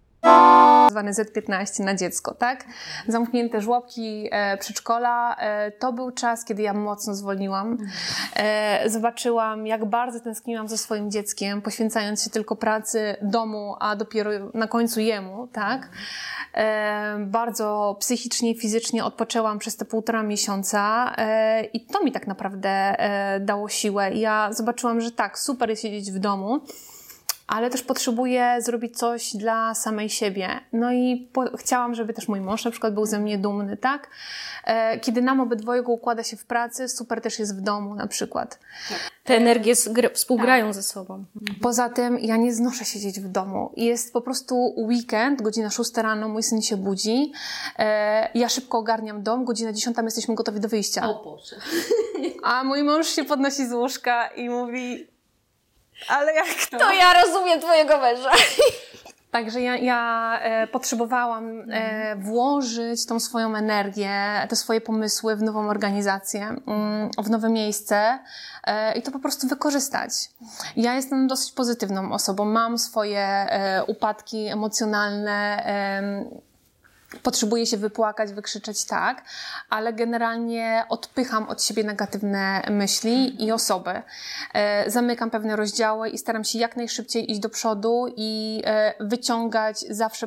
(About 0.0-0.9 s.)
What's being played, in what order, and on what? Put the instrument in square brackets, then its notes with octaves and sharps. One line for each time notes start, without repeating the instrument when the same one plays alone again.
[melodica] B3 D4 E4 F4 E5